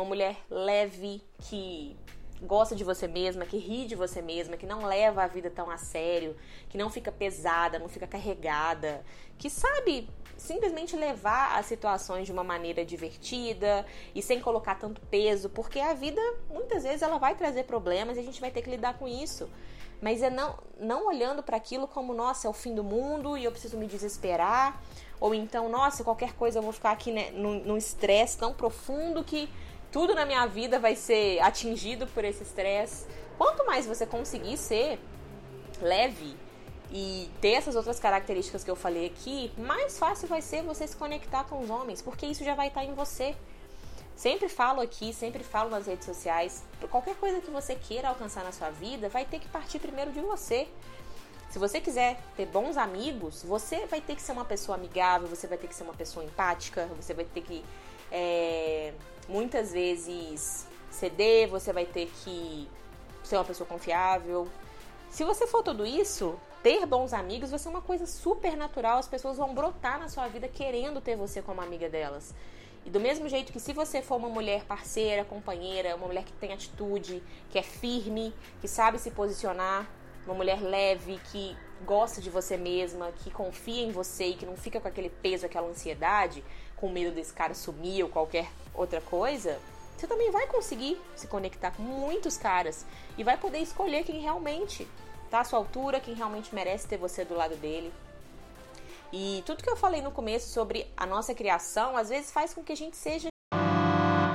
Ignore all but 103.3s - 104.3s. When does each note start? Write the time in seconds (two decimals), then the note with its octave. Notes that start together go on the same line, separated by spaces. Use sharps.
103.52 G2 D3 E3 F3 F#4